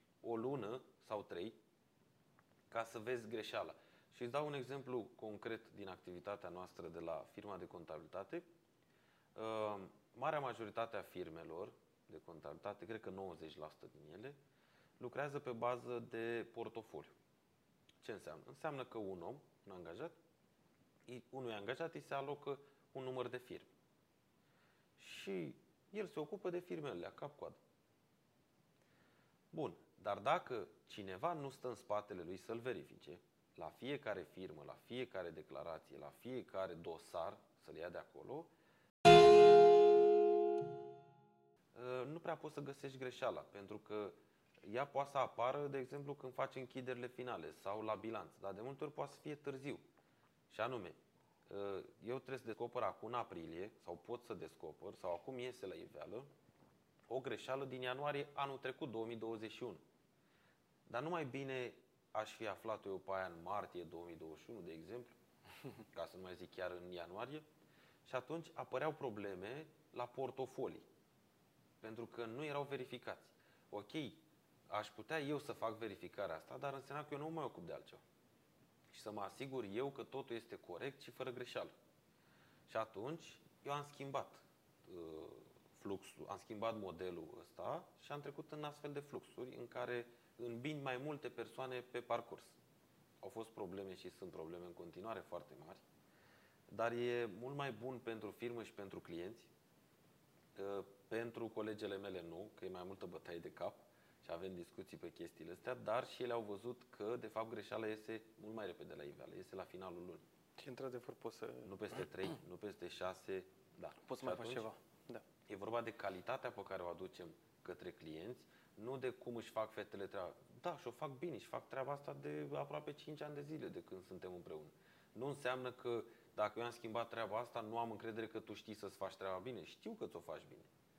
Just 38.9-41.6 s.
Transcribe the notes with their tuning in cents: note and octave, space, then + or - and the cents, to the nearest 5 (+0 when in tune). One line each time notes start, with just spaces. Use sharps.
G#3 +0 F4 +0 F5 +0